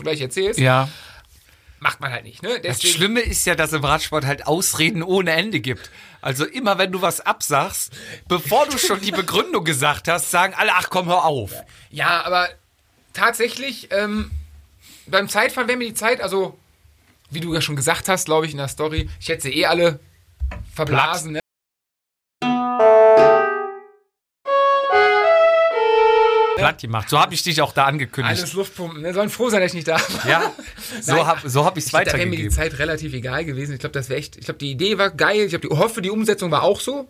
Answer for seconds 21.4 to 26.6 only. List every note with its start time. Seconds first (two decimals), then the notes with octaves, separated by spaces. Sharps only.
22.42 B3
22.79 A3
23.17 G4 G#4
24.47 C#5
24.91 G#4 F#5
25.23 E5
25.73 A4 A#4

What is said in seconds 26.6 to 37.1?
platt gemacht. So habe ich dich auch da angekündigt. Alles Luftpumpen, ne? Sollen froh sein, dass ich nicht da war. Ja, so habe so hab ich es glaub, da wäre mir die weitergegeben. Zeit relativ egal gewesen. Ich glaube, das wäre echt. Ich glaube, die Idee war geil. Ich die hoffe, die Umsetzung war auch so.